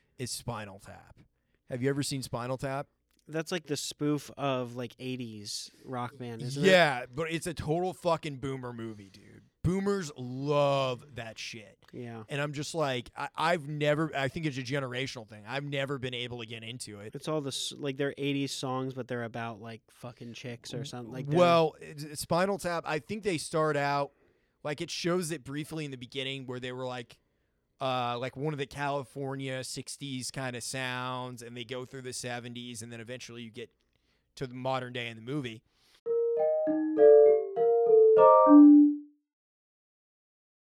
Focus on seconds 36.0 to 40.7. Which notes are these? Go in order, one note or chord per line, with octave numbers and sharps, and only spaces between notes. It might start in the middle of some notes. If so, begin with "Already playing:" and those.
A#4
D#5 G5
D#4
A4 D5 F5
G4
A#4 F5
A4
C5 D#5 A#5 D6
D4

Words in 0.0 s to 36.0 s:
is Spinal Tap. Have you ever seen Spinal Tap? That's like the spoof of like '80s rock band, isn't it? yeah, but it's a total fucking boomer movie, dude. Boomers love that shit. Yeah. And I'm just like, I, I've never, I think it's a generational thing. I've never been able to get into it. It's all this like they're '80s songs, but they're about like fucking chicks or something. Like they're- well, Spinal Tap, I think they start out, like it shows it briefly in the beginning where they were like, uh, like one of the California 60s kind of sounds, and they go through the 70s, and then eventually you get to the modern day in the movie.